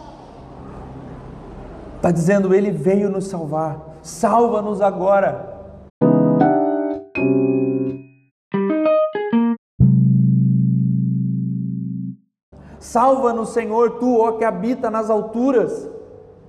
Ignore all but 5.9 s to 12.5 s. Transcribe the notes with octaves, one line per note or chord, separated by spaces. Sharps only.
C#3 E3 G#3 B3 D#4
D4 D#4 G4 E5 F#5 G5
C3 G3 C#4 F#4 D#7
G3
D#4
D#5
G#4
A#3
C3 F#3 G#3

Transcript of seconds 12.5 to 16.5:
Salva-nos, Senhor, tu, ó que habita nas alturas.